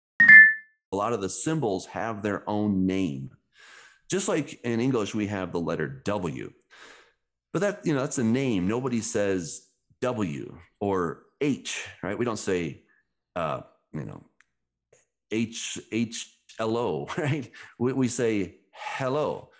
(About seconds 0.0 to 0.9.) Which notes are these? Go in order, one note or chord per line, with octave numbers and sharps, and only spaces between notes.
A#6
A6 C7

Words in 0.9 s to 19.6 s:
lot of the symbols have their own name. Just like in English, we have the letter W. But that, you know, that's a name. Nobody says W or H, right? We don't say, uh, you know, H, H, L, O, right? We, we say hello,